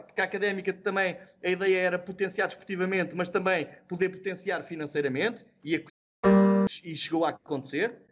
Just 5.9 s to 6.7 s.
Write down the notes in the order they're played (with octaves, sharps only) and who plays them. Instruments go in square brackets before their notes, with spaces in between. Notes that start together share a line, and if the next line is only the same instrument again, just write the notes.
[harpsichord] A#2 G3